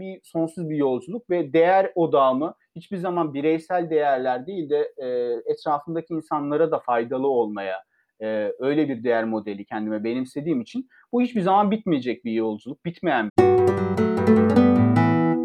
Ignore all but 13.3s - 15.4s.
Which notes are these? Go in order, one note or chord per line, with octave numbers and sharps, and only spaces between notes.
G2 F#4
G2
G3
F#3
F#3 A3
G2
A3
G2
C#4
G3 B3
A2
E3